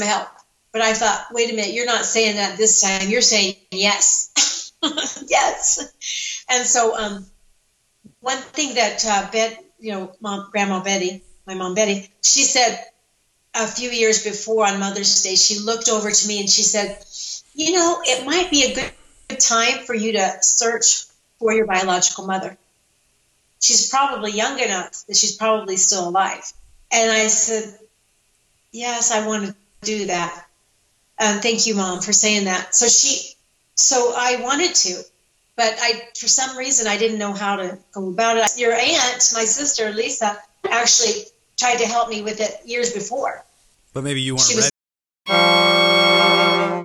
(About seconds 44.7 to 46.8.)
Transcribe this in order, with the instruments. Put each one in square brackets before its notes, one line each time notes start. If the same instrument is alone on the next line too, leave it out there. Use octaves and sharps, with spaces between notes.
[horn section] F3 G3 [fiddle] C#6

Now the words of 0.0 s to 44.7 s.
help." But I thought, wait a minute, you're not saying that this time. You're saying yes, yes. And so, um, one thing that uh, Bet, you know, Mom, Grandma Betty my mom Betty, she said a few years before on Mother's Day, she looked over to me and she said, "You know, it might be a good time for you to search for your biological mother. She's probably young enough that she's probably still alive." And I said, "Yes, I want to do that." Um, thank you, Mom, for saying that. So she, so I wanted to, but I, for some reason, I didn't know how to go about it. Your aunt, my sister Lisa, actually tried to help me with it years before. But maybe you weren't She was